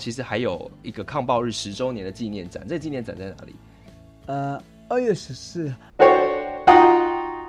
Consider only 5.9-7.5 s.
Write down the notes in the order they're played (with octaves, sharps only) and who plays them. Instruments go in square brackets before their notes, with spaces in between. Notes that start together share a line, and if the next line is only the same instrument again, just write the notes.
[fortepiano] D4 F#4 A4 C5 C#5 G5
D#4 F4 F#4 F#5 G5 D#6